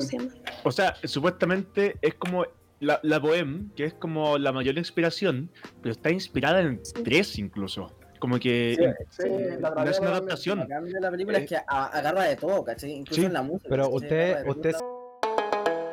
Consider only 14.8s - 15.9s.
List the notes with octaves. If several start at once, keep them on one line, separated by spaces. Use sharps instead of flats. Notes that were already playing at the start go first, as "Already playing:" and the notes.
Already playing: B3
A3
G#3
G#3
E3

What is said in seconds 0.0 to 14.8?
se? O sea, supuestamente es como la, la Bohème, que es como la mayor inspiración, pero está inspirada en Sí. tres incluso. Como que Sí, Sí, la no es una adaptación. De la película es que a- agarra de todo, ¿cachai? Incluso Sí, en la música. Pero usted, ustedes todo.